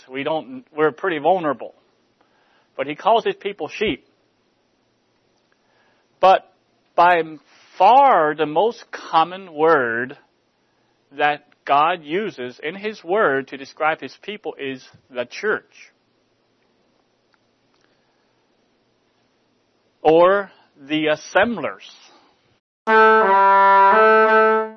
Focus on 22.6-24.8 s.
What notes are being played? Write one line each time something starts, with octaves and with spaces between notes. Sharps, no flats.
A3
G3
A3
A3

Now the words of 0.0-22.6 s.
We don't, we're pretty vulnerable. But he calls his people sheep. But by far the most common word that God uses in His Word to describe His people is the church. Or the assemblers.